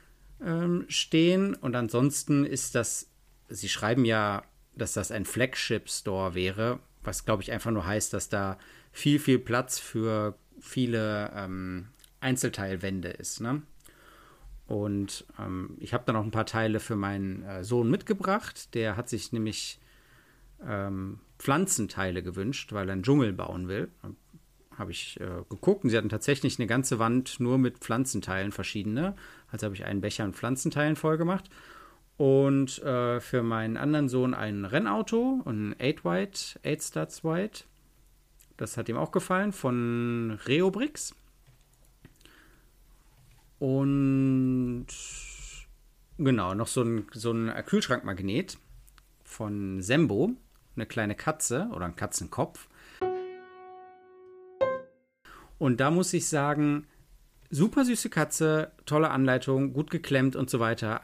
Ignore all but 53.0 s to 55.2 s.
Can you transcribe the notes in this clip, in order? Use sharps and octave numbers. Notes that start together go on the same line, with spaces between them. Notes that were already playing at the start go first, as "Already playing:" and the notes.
F#4
C5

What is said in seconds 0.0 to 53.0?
ähm, stehen. Und ansonsten ist das, sie schreiben ja, dass das ein Flagship-Store wäre, was glaube ich einfach nur heißt, dass da viel, viel Platz für viele ähm, Einzelteilwände ist. Ne? Und ähm, ich habe da noch ein paar Teile für meinen äh, Sohn mitgebracht. Der hat sich nämlich ähm, Pflanzenteile gewünscht, weil er einen Dschungel bauen will. Habe ich äh, geguckt und sie hatten tatsächlich eine ganze Wand nur mit Pflanzenteilen verschiedene. Also habe ich einen Becher mit Pflanzenteilen voll gemacht. Und äh, für meinen anderen Sohn ein Rennauto, ein 8 White, 8 Starts White. Das hat ihm auch gefallen von Reobrix. Und genau, noch so ein, so ein Kühlschrankmagnet von Sembo eine kleine Katze oder ein Katzenkopf.